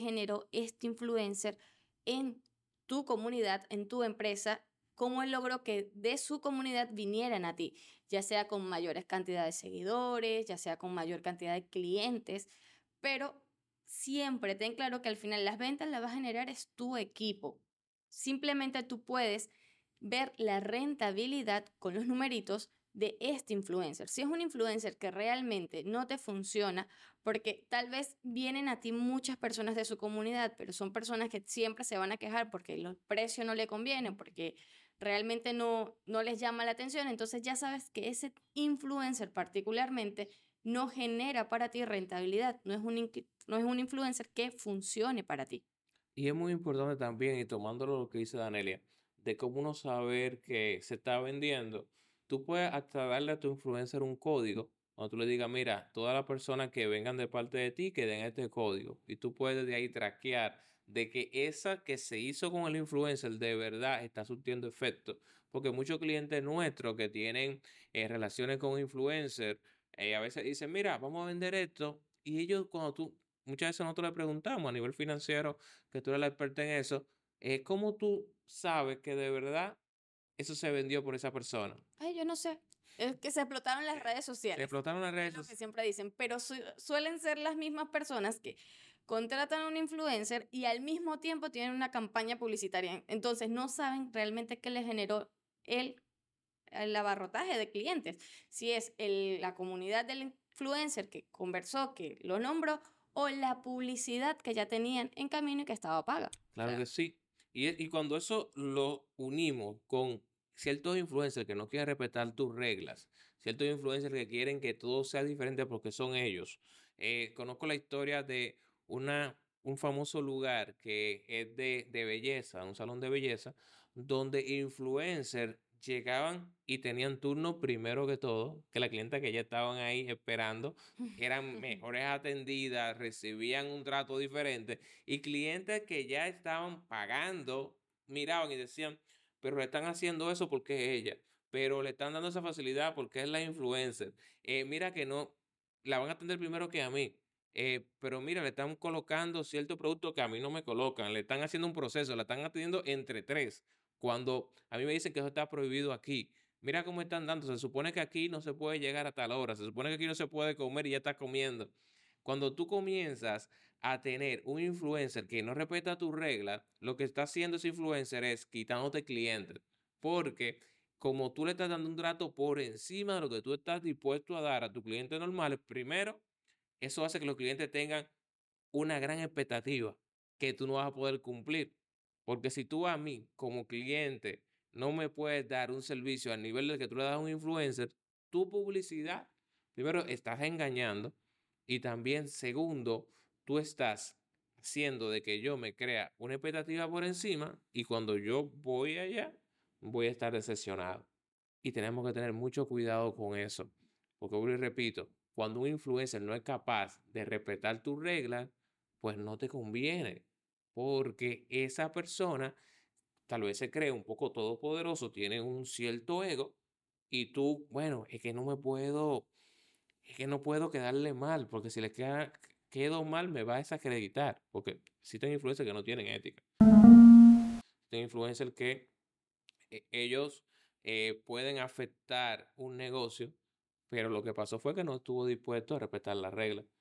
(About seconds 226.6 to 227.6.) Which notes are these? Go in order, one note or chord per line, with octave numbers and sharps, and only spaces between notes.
A3
G#3
A#3